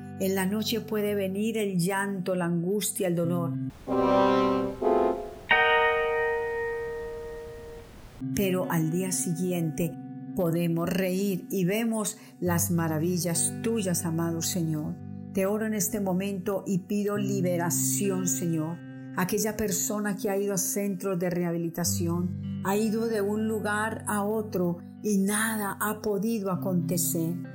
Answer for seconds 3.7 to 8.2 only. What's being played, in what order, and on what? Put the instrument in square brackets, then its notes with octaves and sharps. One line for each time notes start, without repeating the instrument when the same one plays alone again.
[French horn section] B2 G3 C4
A3 B3 C4 F4 F#4 G#4
[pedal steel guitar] A#4 D#5 F#5 G5 A#5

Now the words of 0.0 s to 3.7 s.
en la noche puede venir el llanto, la angustia, el dolor,